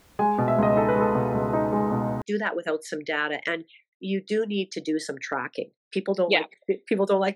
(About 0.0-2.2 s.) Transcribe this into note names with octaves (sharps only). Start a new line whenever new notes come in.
G#3 G#5
B2
E5
C#2 D#5
D#4 A4
B4
G#3 A4
B2
C#2
D#4
G#3
B2